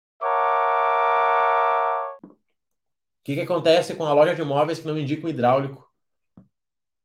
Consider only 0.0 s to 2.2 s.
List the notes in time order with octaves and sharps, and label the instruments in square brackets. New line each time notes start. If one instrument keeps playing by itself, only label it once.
[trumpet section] A#4 C#5 E5 F#5 A5 D6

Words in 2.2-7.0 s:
O que, que acontece com a loja de imóveis que não indica o hidráulico?